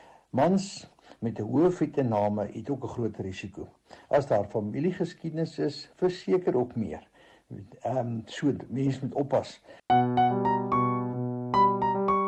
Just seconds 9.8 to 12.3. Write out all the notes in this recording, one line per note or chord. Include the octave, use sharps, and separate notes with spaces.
B2 F#5
F#5
G3
A#5
B2 C#6
B2
G3 B5
A#5
G3
C#6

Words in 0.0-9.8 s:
Mans met 'n hoë vitinname het ook 'n groot risiko. As daar familiegeskiedenis is, verseker ook meer. Ehm um, so mense moet oppas